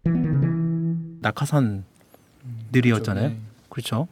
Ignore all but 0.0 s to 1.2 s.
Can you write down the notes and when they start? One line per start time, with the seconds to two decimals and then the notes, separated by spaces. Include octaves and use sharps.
0.06 E3
0.15 B3
0.24 D#3
0.33 C#3
0.42 E3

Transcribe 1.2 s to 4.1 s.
낙하산들이었잖아요. 네. 그렇죠.